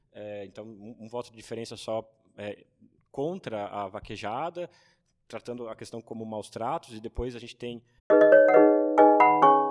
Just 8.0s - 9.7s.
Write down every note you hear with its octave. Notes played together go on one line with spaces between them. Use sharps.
D#4 G#4 B4 D#5
D#5
C#5
F#5
D#4 G#4 B4 D#5
D#4 G#4 B4 D#5 G#5
F#5 B5
C#4 G#4 C#5 G#5 C#6